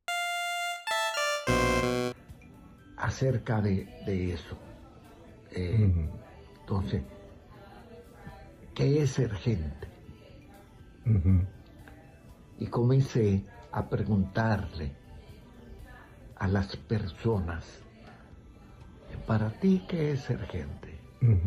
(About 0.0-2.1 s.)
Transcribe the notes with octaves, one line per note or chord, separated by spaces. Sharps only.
F5
E5 A5
D5 F6
A#1 B2 C5
B2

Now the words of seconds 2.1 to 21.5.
acerca de, de eso. Eh, Entonces, ¿qué es ser gente? Y comencé a preguntarle a las personas, ¿para ti qué es ser gente?